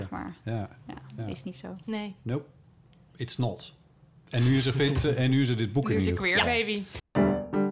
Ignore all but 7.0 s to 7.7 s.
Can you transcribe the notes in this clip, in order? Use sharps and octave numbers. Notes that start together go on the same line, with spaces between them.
E1 D2 D3 G3 D5
D3 G3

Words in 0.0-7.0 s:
zeg maar. Ja, Ja, Ja. is niet zo. Nee. nope, it's not. En nu is er, vindt, en nu is er dit boek Nu in queer baby.